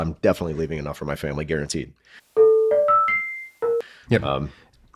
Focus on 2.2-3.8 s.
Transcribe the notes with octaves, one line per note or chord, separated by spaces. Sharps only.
A4
D5
E6
C7
A#4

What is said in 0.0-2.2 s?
I'm definitely leaving enough for my family, guaranteed.